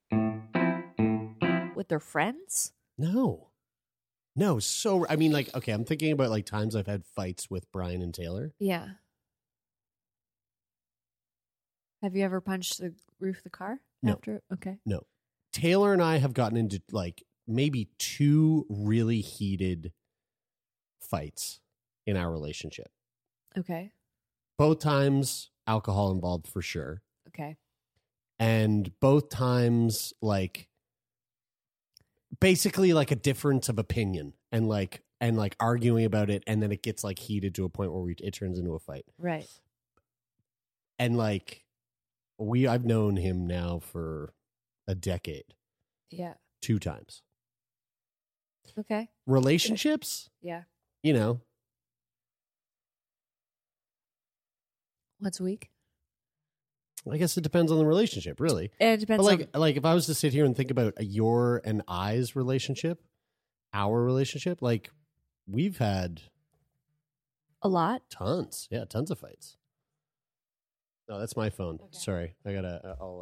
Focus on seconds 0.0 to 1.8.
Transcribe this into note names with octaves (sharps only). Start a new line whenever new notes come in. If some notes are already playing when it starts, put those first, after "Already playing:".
A2
F3 C4 E4
A2
F3 C4 E4